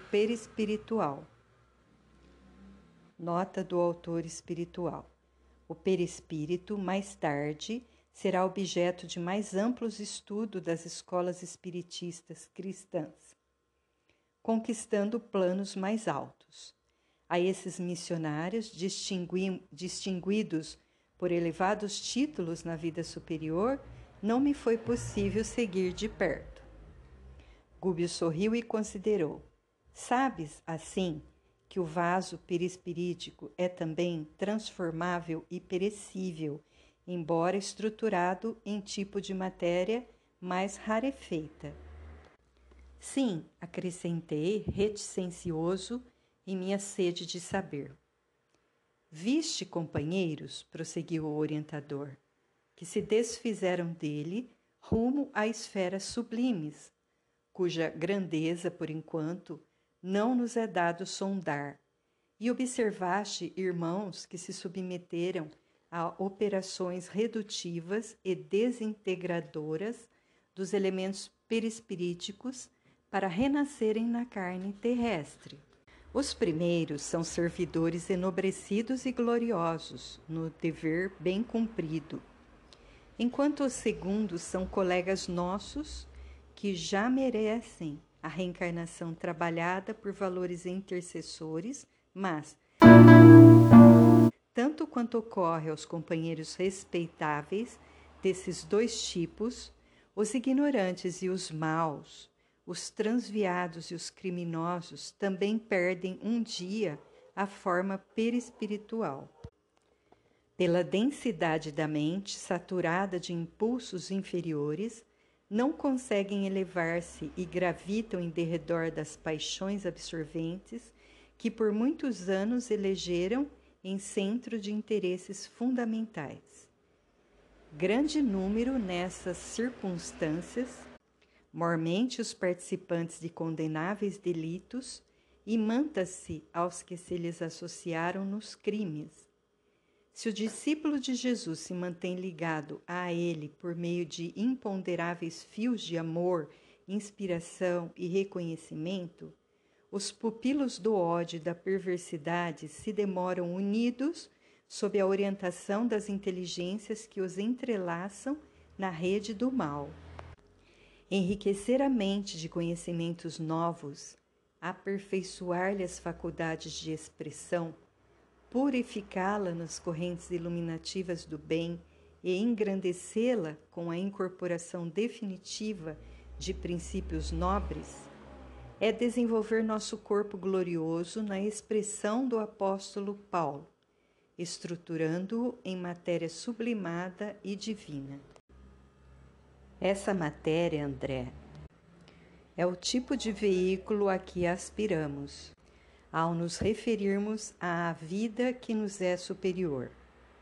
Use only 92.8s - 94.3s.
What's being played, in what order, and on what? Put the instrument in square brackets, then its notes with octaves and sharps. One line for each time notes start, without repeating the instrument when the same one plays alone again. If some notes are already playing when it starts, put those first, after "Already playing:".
[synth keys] A#2 A#3 D4 E4
E4
A#2 A#3 D4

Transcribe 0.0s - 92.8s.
perispiritual. Nota do autor espiritual. O perispírito, mais tarde, será objeto de mais amplos estudos das escolas espiritistas cristãs, conquistando planos mais altos. A esses missionários, distinguidos por elevados títulos na vida superior, não me foi possível seguir de perto. Gúbio sorriu e considerou: Sabes, assim, que o vaso perispirítico é também transformável e perecível, embora estruturado em tipo de matéria mais rarefeita. Sim, acrescentei, reticencioso em minha sede de saber. Viste, companheiros, prosseguiu o orientador, que se desfizeram dele rumo a esferas sublimes, cuja grandeza, por enquanto, não nos é dado sondar. E observaste, irmãos, que se submeteram a operações redutivas e desintegradoras dos elementos perispiríticos para renascerem na carne terrestre. Os primeiros são servidores enobrecidos e gloriosos, no dever bem cumprido, enquanto os segundos são colegas nossos que já merecem a reencarnação trabalhada por valores intercessores, mas,